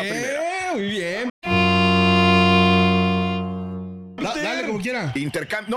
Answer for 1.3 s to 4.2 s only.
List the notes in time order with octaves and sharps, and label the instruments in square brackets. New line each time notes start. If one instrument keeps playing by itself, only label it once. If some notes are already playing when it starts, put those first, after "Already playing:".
[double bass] F#2 [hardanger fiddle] F4